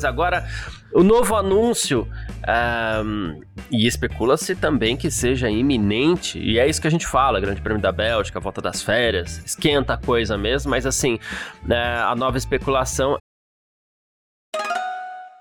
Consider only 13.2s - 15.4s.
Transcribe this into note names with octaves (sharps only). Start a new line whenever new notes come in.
D#5
G#5
D#6
F5
F#5